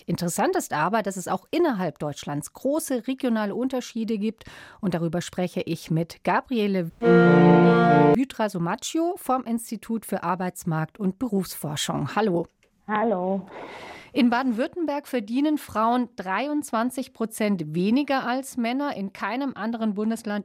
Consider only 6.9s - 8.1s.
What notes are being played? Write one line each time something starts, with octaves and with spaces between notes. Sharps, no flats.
F3 A#3
D3
A#3
A#3
D3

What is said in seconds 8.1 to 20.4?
Vydra-Somaccio vom Institut für Arbeitsmarkt und Berufsforschung. Hallo. Hallo. In Baden-Württemberg verdienen Frauen 23 Prozent weniger als Männer. In keinem anderen Bundesland